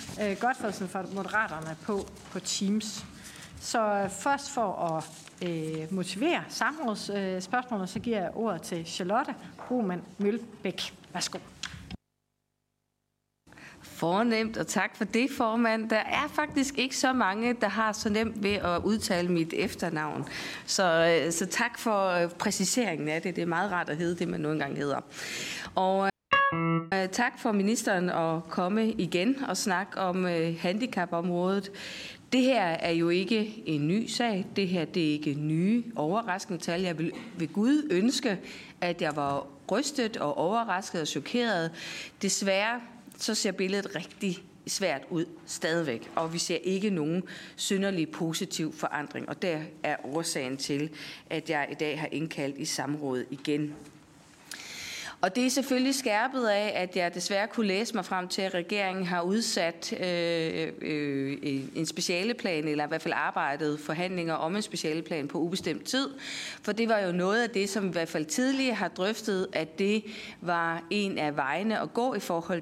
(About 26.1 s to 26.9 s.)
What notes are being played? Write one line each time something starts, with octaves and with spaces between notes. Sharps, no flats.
C#5
E3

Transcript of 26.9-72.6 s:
øh, tak for ministeren at komme igen og snakke om handicapområdet. Det her er jo ikke en ny sag. Det her det er ikke nye overraskende tal. Jeg vil ved Gud ønske, at jeg var rystet og overrasket og chokeret. Desværre så ser billedet rigtig svært ud stadigvæk, og vi ser ikke nogen synderlig positiv forandring, og der er årsagen til, at jeg i dag har indkaldt i samråd igen. Og det er selvfølgelig skærpet af, at jeg desværre kunne læse mig frem til, at regeringen har udsat øh, øh, øh, en specialeplan, eller i hvert fald arbejdet forhandlinger om en specialeplan på ubestemt tid. For det var jo noget af det, som i hvert fald tidligere har drøftet, at det var en af vejene at gå i forhold